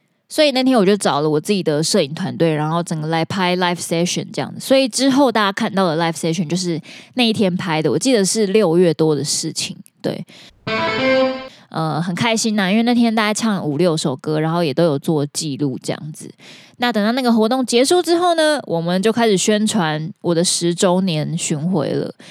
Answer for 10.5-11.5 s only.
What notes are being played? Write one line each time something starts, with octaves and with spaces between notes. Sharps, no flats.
A3
E4
A4
C4